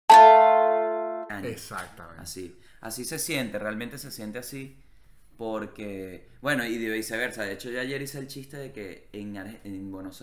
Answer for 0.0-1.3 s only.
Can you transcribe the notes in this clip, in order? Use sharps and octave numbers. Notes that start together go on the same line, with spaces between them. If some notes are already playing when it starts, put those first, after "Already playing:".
A3 E4 F4 A5